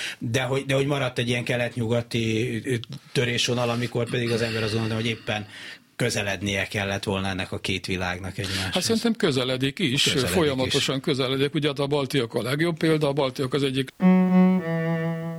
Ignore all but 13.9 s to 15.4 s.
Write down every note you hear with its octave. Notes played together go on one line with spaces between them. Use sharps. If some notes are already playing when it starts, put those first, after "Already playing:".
F#3
F#3
E3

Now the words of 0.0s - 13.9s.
de hogy, de hogy maradt egy ilyen kelet-nyugati törésvonal, amikor pedig az ember azon, hogy éppen közelednie kellett volna ennek a két világnak egymáshoz. Hát szerintem közeledik is, közeledik folyamatosan is. közeledik. Ugye hát a baltiak a legjobb példa, a baltiak az egyik